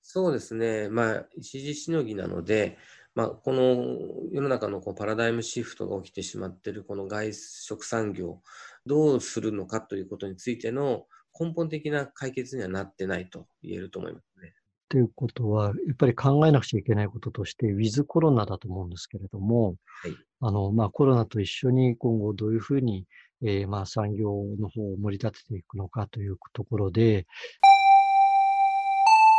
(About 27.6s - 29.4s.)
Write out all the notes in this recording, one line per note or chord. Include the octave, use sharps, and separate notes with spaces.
G5
A5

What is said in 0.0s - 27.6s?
そうですね。まあ、一時しのぎなので、まあ、この世の中のこうパラダイムシフトが起きてしまっているこの外食産業、どうするのかということについての根本的な解決にはなってないと言えると思いますね。ということは、やっぱり考えなくちゃいけないこととして、ウィズコロナだと思うんですけれども、はい、あの、まあ、コロナと一緒に今後どういうふうに、えー、まあ、産業の方を盛り立てていくのかというところで、